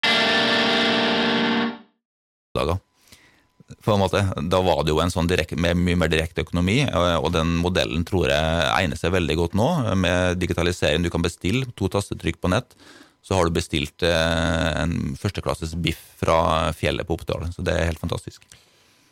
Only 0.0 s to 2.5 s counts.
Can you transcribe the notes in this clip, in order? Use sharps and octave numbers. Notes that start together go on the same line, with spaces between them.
G3 A3 A#3 D4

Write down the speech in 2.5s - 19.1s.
dager på en måte. Da var det jo en sånn direkt, mye mer direkte økonomi, og den modellen tror jeg egner seg veldig godt nå, med digitalisering. Du kan bestille to tastetrykk på nett, så har du bestilt eh, en førsteklasses biff fra fjellet på Oppdal. Så det er helt fantastisk.